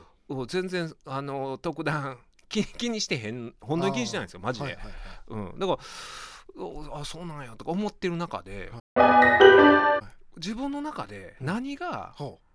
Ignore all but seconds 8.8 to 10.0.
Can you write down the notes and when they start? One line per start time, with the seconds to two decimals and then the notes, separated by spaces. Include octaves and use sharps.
8.96 B3 D5 D#5 G#5
9.22 A#6
9.40 G4 B4 G6 F#7
9.58 D4 D5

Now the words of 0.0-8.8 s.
全然あの特段気気にしてへん本当に気にしてないんですよマジで、うん、だからおあそうなんやとか思ってる中で、はい。